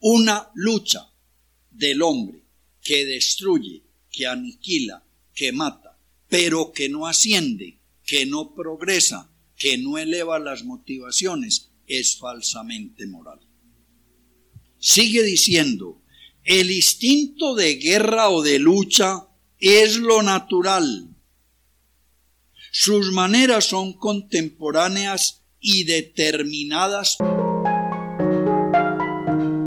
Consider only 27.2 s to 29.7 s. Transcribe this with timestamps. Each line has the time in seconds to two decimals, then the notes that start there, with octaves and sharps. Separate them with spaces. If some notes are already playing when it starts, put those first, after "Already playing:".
Already playing: F3 G#3 C#5
27.39 A#4
27.65 G#5
27.92 C#6
28.19 D#3 F#3 C#5
28.46 G#4
28.74 F5
29.00 B5
29.27 D#3 F5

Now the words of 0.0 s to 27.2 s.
Una lucha del hombre que destruye, que aniquila, que mata, pero que no asciende, que no progresa, que no eleva las motivaciones, es falsamente moral. Sigue diciendo, el instinto de guerra o de lucha es lo natural. Sus maneras son contemporáneas y determinadas